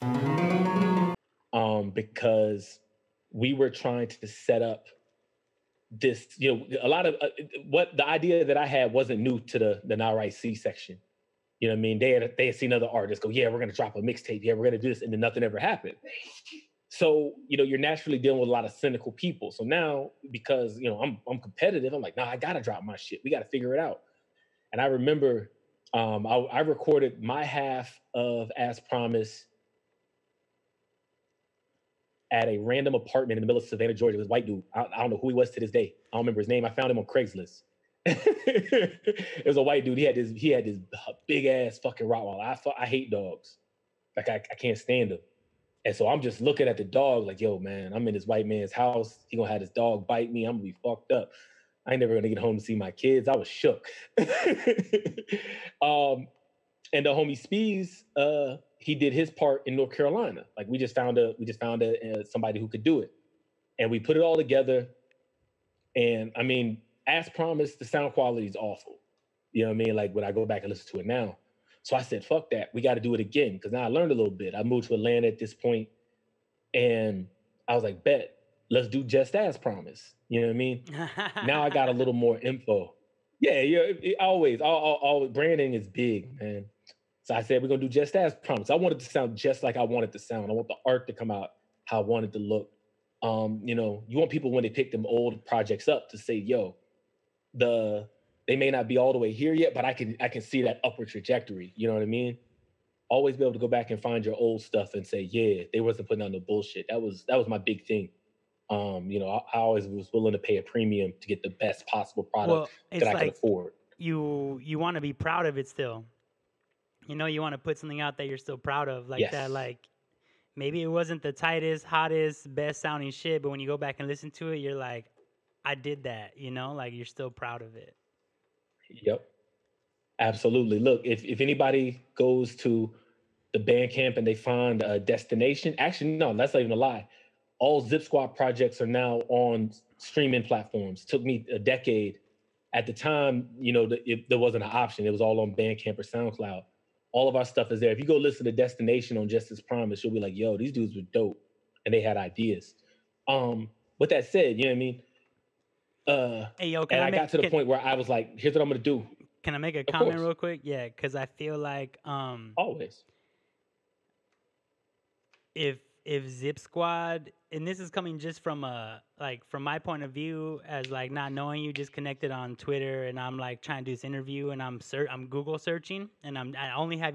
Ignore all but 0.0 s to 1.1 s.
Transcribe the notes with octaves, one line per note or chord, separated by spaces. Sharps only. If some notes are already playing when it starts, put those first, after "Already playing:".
B2
C#3
D#3
F3
F#3
F#3
G#3
F#3
F3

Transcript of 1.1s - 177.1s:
um, because we were trying to set up this. You know, a lot of uh, what the idea that I had wasn't new to the the Nah Right C section. You know what I mean? They had they had seen other artists go, yeah, we're gonna drop a mixtape, yeah, we're gonna do this, and then nothing ever happened. So you know, you're naturally dealing with a lot of cynical people. So now, because you know, I'm I'm competitive, I'm like, nah, I gotta drop my shit. We gotta figure it out. And I remember um, I, I, recorded my half of As Promised at a random apartment in the middle of Savannah, Georgia. This white dude. I, I, don't know who he was to this day. I don't remember his name. I found him on Craigslist. it was a white dude. He had this. He had this big ass fucking Rottweiler. I I hate dogs. Like I, I can't stand them. And so I'm just looking at the dog like, yo, man, I'm in this white man's house. He gonna have his dog bite me. I'm gonna be fucked up. I ain't never gonna get home to see my kids. I was shook. um, and the homie Spees, uh, he did his part in North Carolina. Like we just found a we just found a, somebody who could do it, and we put it all together. And I mean, as promised, the sound quality is awful. You know what I mean? Like when I go back and listen to it now. So I said, fuck that. We got to do it again. Because now I learned a little bit. I moved to Atlanta at this point, and I was like, bet, let's do just as promised. You know what I mean? now I got a little more info. Yeah, yeah, it, it, always, all, all, all, branding is big, man. So I said, we're to do just as promised. I wanted to sound just like I wanted to sound. I want the art to come out how I wanted to look. Um, you know, you want people when they pick them old projects up to say, yo, the they may not be all the way here yet, but I can I can see that upward trajectory. You know what I mean? Always be able to go back and find your old stuff and say, yeah, they wasn't putting out no bullshit. That was that was my big thing. Um, you know, I, I always was willing to pay a premium to get the best possible product well, that I like can afford. You you want to be proud of it still. You know, you want to put something out that you're still proud of, like yes. that. Like maybe it wasn't the tightest, hottest, best sounding shit, but when you go back and listen to it, you're like, I did that. You know, like you're still proud of it. Yep. Absolutely. Look, if, if anybody goes to the Bandcamp and they find a destination, actually, no, that's not even a lie. All Zip Squad projects are now on streaming platforms. Took me a decade. At the time, you know, the, it, there wasn't an option. It was all on Bandcamp or SoundCloud. All of our stuff is there. If you go listen to Destination on Just as Promised, you'll be like, yo, these dudes were dope. And they had ideas. Um, with that said, you know what I mean? Uh, hey, yo, and I, I make, got to the can, point where I was like, "Here's what I'm gonna do." Can I make a of comment course. real quick? Yeah, because I feel like um, always if if Zip Squad, and this is coming just from a like from my point of view as like not knowing you, just connected on Twitter, and I'm like trying to do this interview, and I'm ser- I'm Google searching, and I'm I only have